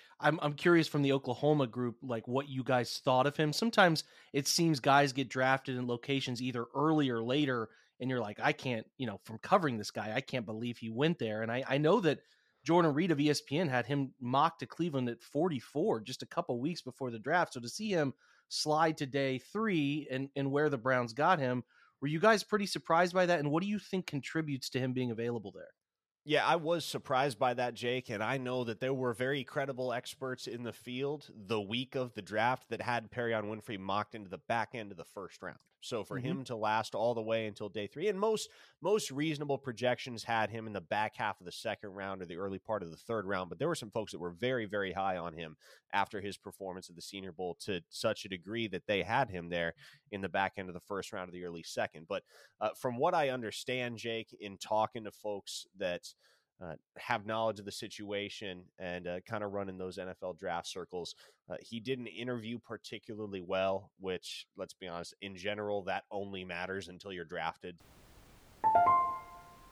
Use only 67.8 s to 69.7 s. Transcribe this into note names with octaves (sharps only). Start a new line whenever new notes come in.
A5
F5
C6